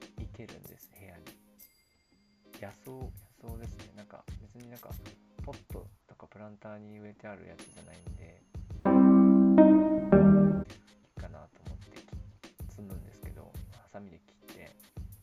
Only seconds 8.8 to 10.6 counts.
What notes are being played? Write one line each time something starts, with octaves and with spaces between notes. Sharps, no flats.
G3 C4 E4
D#4
D#2 G3